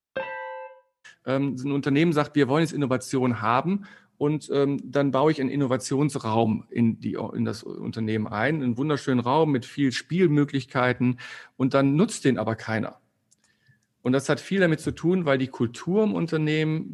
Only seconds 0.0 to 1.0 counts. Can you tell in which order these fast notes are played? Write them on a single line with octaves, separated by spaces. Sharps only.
C5 A5 B5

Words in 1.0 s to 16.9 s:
Ähm, so ein Unternehmen sagt, wir wollen jetzt Innovation haben und ähm, dann baue ich einen Innovationsraum in, die, in das Unternehmen ein, einen wunderschönen Raum mit viel Spielmöglichkeiten und dann nutzt den aber keiner. Und das hat viel damit zu tun, weil die Kultur im Unternehmen